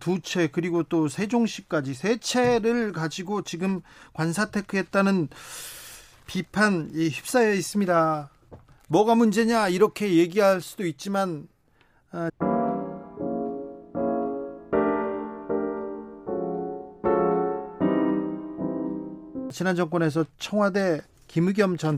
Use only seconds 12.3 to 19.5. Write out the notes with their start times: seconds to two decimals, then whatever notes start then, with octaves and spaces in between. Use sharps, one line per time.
12.40 E3 G3 A#3 C#4 E4
13.17 A#3 C#4 E4 G#4
13.95 A#3 C#4 E4 G#4
14.73 A3 D4 G4 A#4
15.49 A3 D4 G4 A#4
16.26 F3 G#3 C#4 F#4 A4
17.04 F3 G#3 C#4 F#4 A4
17.80 E3 G3 C4 D#4
18.58 E3 G3 C4 D#4
19.35 C4